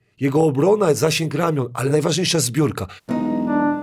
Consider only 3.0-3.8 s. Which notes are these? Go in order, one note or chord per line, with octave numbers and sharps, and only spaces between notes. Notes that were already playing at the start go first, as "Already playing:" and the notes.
E1 B1 D#4
D4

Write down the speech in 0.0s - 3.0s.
Jego obrona, zasięg ramion, ale najważniejsza zbiórka.